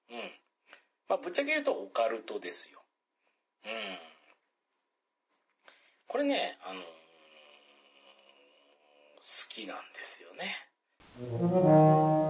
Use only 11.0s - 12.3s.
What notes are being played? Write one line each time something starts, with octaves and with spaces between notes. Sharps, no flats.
B2
A#2
F3
F#3
D#3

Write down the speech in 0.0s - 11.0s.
うん。まあ、ぶっちゃけ言うとオカルトですよ。うん。これね、あのー、好きなんですよね。